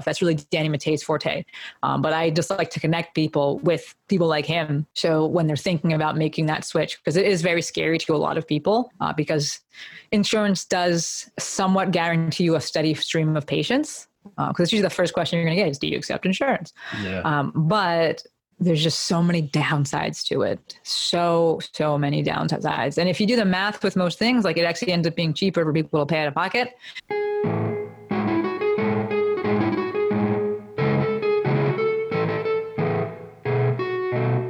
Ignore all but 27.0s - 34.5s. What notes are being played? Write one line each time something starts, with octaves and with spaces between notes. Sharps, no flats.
G#4
A2 E3 A3
A2 G#3 F#4
E4
F#4
G#4
A2 G#3 A4
G#4
F#4
A2 G#3 G#4
E4
E4
F#4
G#4
A2 G#3
C#3 E3 G#3 A4
A4
G#4
C#3 E3 G#3 F#4
G#4
F#4
A4
A2 E3 A3 A4
A4
A4
A2 E3 A3 G#4
B2 A3 G#4
F#4
B2 A3